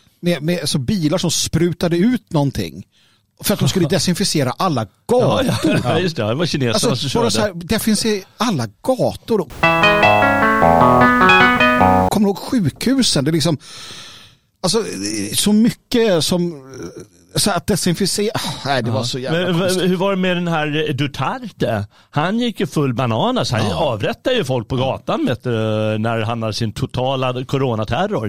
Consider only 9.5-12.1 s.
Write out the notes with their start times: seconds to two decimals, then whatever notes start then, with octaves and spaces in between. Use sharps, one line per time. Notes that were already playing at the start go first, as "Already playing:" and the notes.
9.63 E3 E5
9.82 G#3 D#5
10.03 G#2 E5
10.22 C#4
10.42 A3
10.62 E2
10.81 B2
11.01 B3
11.21 F#3
11.29 G#5
11.40 B3 F#5
11.60 B3 D#5
11.81 F#2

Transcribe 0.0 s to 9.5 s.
med, med så bilar som sprutade ut någonting. För att de skulle desinficera alla Ja, gator. ja, just det. Det var kineserna Alltså, som bara körde. så här, det finns i alla gator.